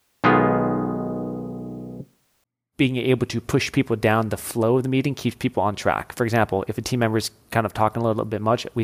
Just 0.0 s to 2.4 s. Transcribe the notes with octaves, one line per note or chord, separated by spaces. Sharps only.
B1 D#3 G#3 B3 F4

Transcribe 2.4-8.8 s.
being able to push people down the flow of the meeting keeps people on track. For example, if a team member is kind of talking a little bit much, we